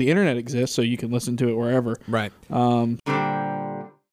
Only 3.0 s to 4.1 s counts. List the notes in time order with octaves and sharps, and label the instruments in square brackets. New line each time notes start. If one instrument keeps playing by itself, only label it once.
[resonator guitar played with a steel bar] A#2 D3 G3 C4 G4 C5